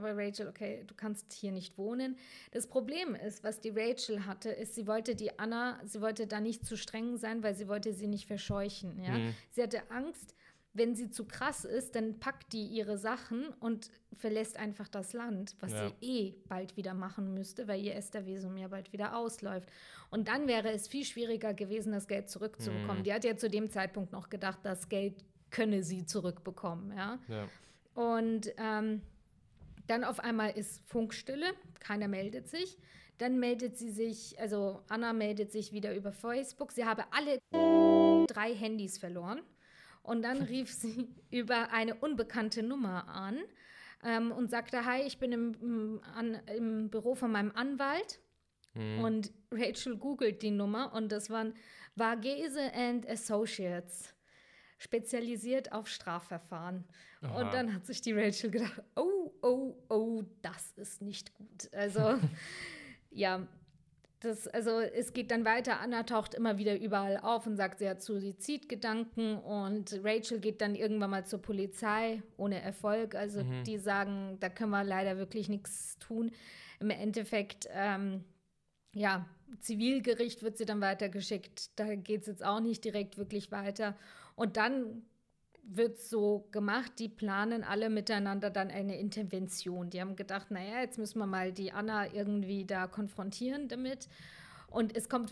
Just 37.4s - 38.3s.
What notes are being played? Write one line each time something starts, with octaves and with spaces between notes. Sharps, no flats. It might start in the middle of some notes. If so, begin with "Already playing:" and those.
G2 E4